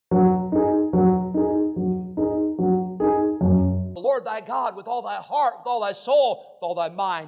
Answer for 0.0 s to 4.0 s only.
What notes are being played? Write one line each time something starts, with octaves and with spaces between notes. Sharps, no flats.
F#3
D#4 G#4
F#3
D#4 G#4
F#3
D#4 G#4
F#3
D#4 G#4
F#2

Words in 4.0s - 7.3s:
Lord thy God with all thy heart, with all thy soul, with all thy mind,